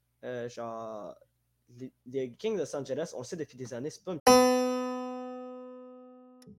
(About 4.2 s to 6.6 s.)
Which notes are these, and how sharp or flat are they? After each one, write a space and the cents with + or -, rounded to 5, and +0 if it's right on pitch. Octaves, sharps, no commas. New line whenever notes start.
B3 +35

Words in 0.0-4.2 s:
euh, genre les, les Kings de Los Angeles, on le sait depuis des années, c'est pas une